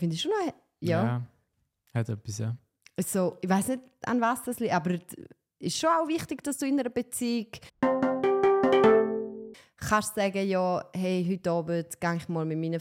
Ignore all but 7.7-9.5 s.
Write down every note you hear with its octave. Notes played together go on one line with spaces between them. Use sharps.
C4
C4
G4
G4
C4
G4
A3 A4